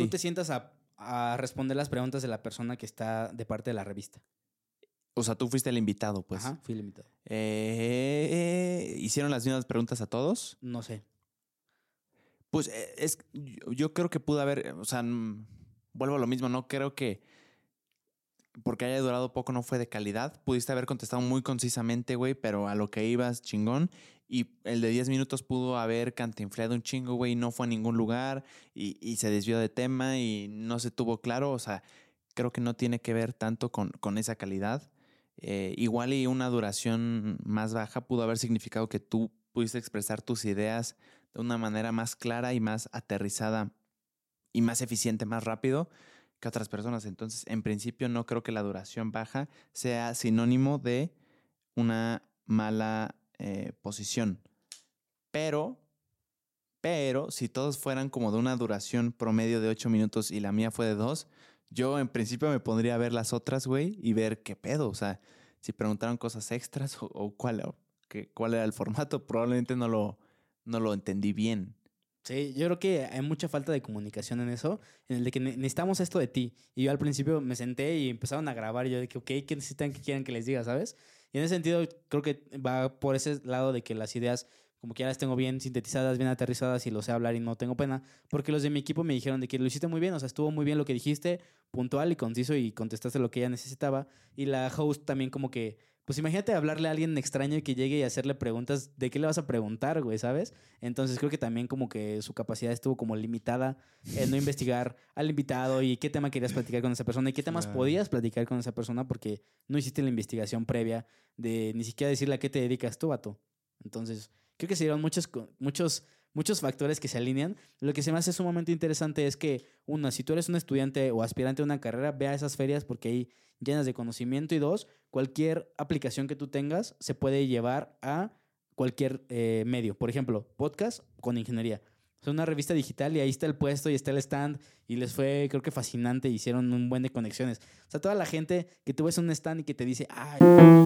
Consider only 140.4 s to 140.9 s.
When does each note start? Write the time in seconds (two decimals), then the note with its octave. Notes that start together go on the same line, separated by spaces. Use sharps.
140.41 F3
140.58 E3